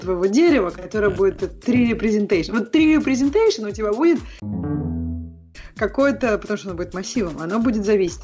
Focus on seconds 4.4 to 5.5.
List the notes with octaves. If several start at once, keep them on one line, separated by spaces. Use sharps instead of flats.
G#2
F2
D3
E2